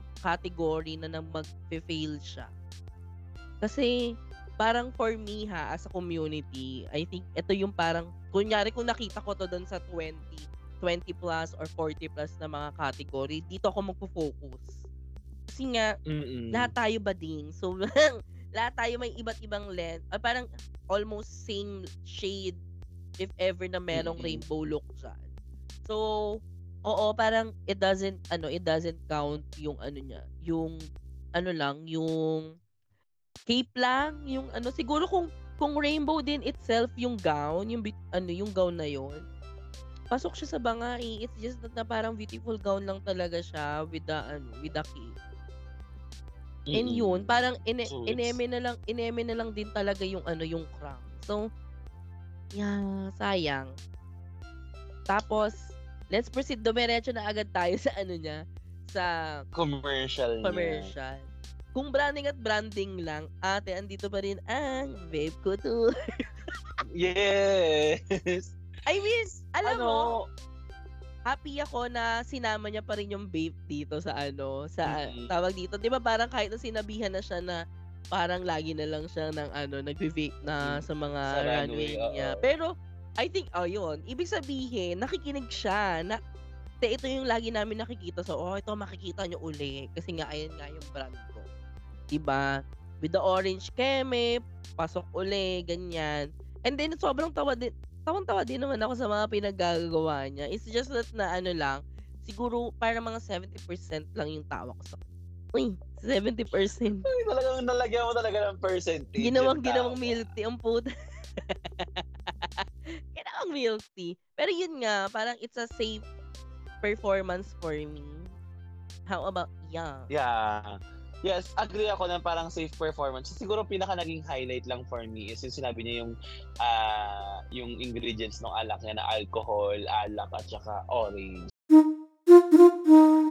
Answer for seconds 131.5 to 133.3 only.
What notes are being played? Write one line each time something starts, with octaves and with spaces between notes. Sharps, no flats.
D#4
F4
D#4
F4
D#4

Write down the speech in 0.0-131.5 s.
category na nang mag-fail siya. Kasi, parang for me ha, as a community, I think ito yung parang, kunyari kung nakita ko to dun sa 20, 20 plus or 40 plus na mga category, dito ako magpo-focus. Kasi nga, Mm-mm. lahat tayo bading. So, lahat tayo may iba't ibang length. Or parang almost same shade if ever na merong Mm-mm. rainbow look dyan. So, oo, parang it doesn't, ano, it doesn't count yung ano niya. Yung, ano lang, yung cape lang, yung ano, siguro kung, kung rainbow din itself yung gown, yung, ano, yung gown na yon pasok siya sa banga eh. It's just that na parang beautiful gown lang talaga siya with the, ano, with the cape. And Mm-mm. yun, parang ine So, ineme na lang ineme na lang din talaga yung ano yung crown. So yeah, sayang. Tapos let's proceed dumiretso na agad tayo sa ano niya sa commercial niya. commercial. Kung branding at branding lang, ate, andito pa rin ang Vape Couture. Yes! I mean, alam ano, mo, happy ako na sinama niya pa rin yung vape dito sa ano, sa Mhm. tawag dito. 'Di ba parang kahit na sinabihan na siya na parang lagi na lang siya ng ano, nagve-vape na sa mga Sa runway, runway niya. oo. Pero I think oh yun, ibig sabihin nakikinig siya na te, ito yung lagi namin nakikita so oh ito makikita niyo uli kasi nga ayun nga yung brand ko. 'Di ba? With the orange keme, pasok uli, ganyan. And then sobrang tawa din tawang-tawa din naman ako sa mga pinaggagawa niya. It's just that na ano lang, siguro para mga 70% lang yung tawa ko sa Uy, 70%. Ay, talagang nalagyan mo talaga ng percentage. Ginawang ginawang tea ang puta. ginawang milk tea. Pero yun nga, parang it's a safe performance for me. How about yeah? Yeah. Yes, agree ako na parang safe performance. Siguro pinaka naging highlight lang for me is yung sinabi niya yung ah, yung ingredients ng alak niya na alcohol, alak at saka orange.